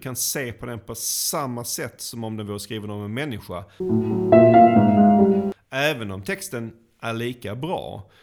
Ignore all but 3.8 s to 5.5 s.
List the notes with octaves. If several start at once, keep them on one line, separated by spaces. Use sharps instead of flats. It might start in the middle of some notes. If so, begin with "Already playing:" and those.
Already playing: F#3
A2
F#3
A#2 E5
A#2 F5
G#2
G#3
G3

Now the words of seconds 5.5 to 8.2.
Även om texten är lika bra.